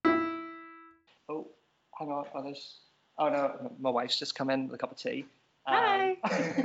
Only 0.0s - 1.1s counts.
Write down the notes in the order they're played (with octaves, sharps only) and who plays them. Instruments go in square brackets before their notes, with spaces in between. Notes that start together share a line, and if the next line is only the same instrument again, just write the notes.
[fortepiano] E4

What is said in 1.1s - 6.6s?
Oh, hang on, oh, there's, oh no, my wife's just come in with a cup of tea. Hi. Um,